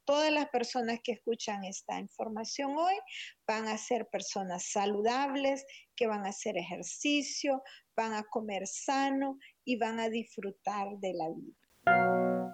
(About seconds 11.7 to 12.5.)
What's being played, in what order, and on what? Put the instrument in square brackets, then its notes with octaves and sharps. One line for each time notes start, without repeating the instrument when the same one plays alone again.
[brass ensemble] B2 F#3 [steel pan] F5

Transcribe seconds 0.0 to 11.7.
Todas las personas que escuchan esta información hoy van a ser personas saludables, que van a hacer ejercicio, van a comer sano y van a disfrutar de la vida.